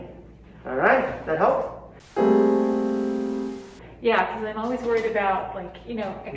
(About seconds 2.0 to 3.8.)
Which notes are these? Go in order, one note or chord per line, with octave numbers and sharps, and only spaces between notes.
G3 A3 A#3 C4 G4 G#4